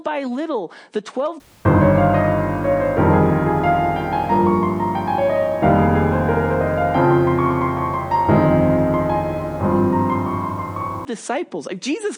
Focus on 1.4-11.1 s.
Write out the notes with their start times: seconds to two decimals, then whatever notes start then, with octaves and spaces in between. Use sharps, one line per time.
1.65 G1 G2 D#3 C5
1.81 C#5
1.98 F5
2.14 D#5
2.64 C#5
2.80 C5
2.97 G1 F2 D#3 G3 A#4
3.13 G#4
3.46 G#4
3.63 F5
3.96 G5
4.13 G#5
4.29 G2 F3 A#3 A#5
4.47 C#6
4.63 C6
4.80 A#5
4.95 G5
5.07 G#5
5.18 C#5
5.30 D#5
5.62 F1 D#2 D#3 G3 F5
5.79 G#4
5.95 G#4
6.12 C5
6.29 A#4
6.39 A#4
6.50 C5
6.61 D#5
6.77 F5
6.94 F2 C#3 F3 C4 G5
7.11 C6
7.27 C6
7.39 C#6
7.50 C#6
7.61 C6
7.77 C#6
7.94 C6
8.11 A#5
8.28 G1 F2 D#3 G#3 C4
8.94 C6
9.09 G#5
9.60 G#1 G2 F3 C4
9.93 A#5
10.10 C6
10.26 C#6
10.43 C6
10.59 C6
10.76 C#6